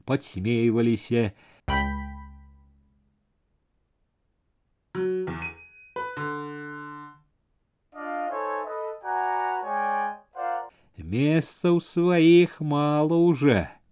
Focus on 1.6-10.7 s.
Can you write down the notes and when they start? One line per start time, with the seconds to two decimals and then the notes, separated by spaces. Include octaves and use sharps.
1.68 C#2 G5 B5 G6 B6
4.95 F#3
5.27 E2
5.42 D#7
5.96 B4
6.17 D3
7.96 D4 F4 D5 D#5 F5
8.30 D#4 A4 C5 C#5 E5 G#5
8.66 A4 B4 D#5
9.04 F#4 B4 D5 F#5 G#5 A#5
9.63 G#3 C#5 D5 G5 G#5
10.36 F4 A#4 C5 D5 F5 F#5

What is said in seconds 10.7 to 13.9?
Месца ў сваіх мала уже,